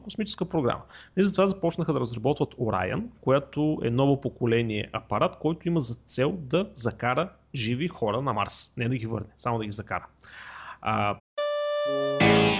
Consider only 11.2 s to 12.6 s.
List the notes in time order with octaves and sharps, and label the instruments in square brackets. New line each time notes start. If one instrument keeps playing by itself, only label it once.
[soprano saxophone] D5
[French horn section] C#3
[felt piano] A1 [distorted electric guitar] G2 [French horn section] G#4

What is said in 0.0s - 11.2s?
космическа програма. И затова започнаха да разработват Orion, която е ново поколение апарат, който има за цел да закара живи хора на Марс. Не да ги върне, само да ги закара. А,